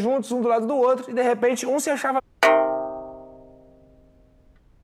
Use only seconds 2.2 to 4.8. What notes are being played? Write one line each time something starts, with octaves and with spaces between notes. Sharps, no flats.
C3 D#3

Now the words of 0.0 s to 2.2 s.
juntos, um do lado do outro, e de repente um se achava